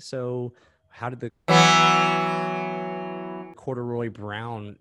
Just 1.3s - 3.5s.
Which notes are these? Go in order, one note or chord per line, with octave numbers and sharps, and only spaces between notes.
E3 F#3 B3